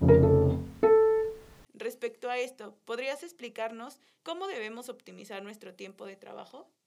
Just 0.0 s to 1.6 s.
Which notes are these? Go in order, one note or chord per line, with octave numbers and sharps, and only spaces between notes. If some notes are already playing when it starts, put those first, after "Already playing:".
Already playing: F1 F2 C#3
A#4
A4
A4